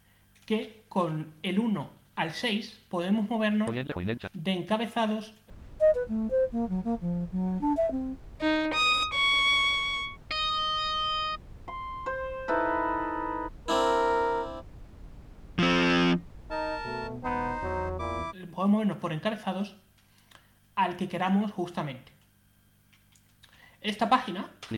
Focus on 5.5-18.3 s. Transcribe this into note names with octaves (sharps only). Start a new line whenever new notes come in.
D#5
B4
A3
C5
A#3
F#3
A#3
F3
F#3
D4
E5
C4
D#4
D#6
C#6
D#5
C6
C5
D#4 E4 A4 B4
C4 D4 E4 A#4
F3 C4
D#4 A#4 A5
B2 A3
E1 B3 D#4 C5
E2 F#3
A#2 E4 D6